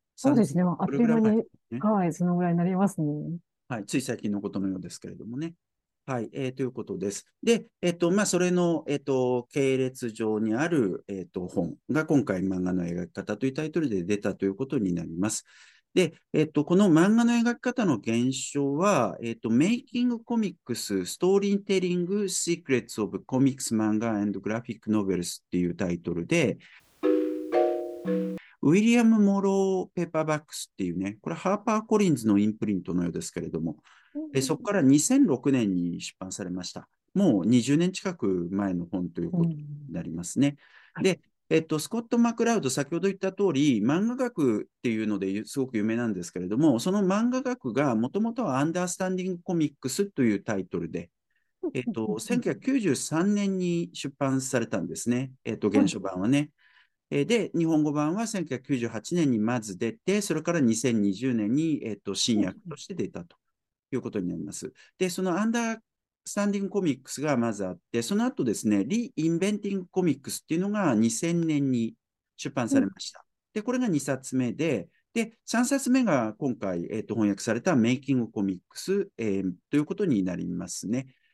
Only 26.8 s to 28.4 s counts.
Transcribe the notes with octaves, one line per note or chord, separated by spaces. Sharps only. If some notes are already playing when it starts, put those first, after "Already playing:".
D#4 F#4 G4 B4
F4 A#4 B4 C#5 D#5 F#5
F#3 D#4 B4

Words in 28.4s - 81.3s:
ウィリアム・モロー・ペーパーバックスっていうね、これハーパー・コリンズのインプリントのようですけれども、えそこから2006年に出版されました。もう20年近く前の本ということになりますね。はいで、えっと、スコット・マクラウド、先ほど言った通り、漫画学っていうのですごく有名なんですけれども、その漫画学がもともとはアンダースタンディング・コミックスというタイトルで、えっと、1993年に出版されたんですね。えっと、原書版はね。えーで、日本語版は1998年にまず出て、それから2020年に、えっと、新訳として出たと いうことになります。で、そのアンダー スタンディングコミックスがまずあって、その後ですね、リインベンティングコミックスっていうのが2000年に 出版されました。で、これが2冊目で、で、3冊目が今回、えっ、と、翻訳されたメイキングコミックス、えーということになりますね。